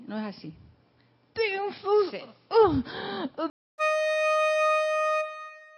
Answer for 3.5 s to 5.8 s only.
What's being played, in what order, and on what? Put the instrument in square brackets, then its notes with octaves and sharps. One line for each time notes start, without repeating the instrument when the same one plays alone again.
[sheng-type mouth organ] D#5 D#6